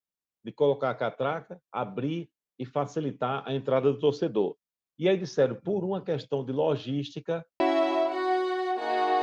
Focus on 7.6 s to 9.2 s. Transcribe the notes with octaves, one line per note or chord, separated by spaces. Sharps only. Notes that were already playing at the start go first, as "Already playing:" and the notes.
Already playing: C#4 E4 F#4 E5
F#4 F#5
A#3 D#4 F#4 G#4 F#5